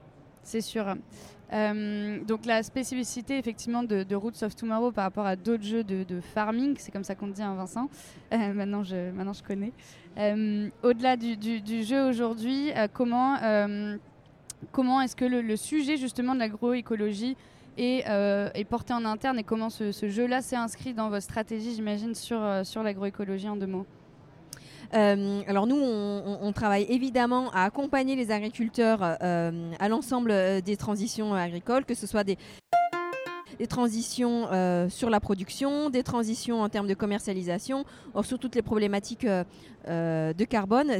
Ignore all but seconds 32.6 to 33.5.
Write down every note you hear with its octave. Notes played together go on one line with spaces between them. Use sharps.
F5
F4
C5
F4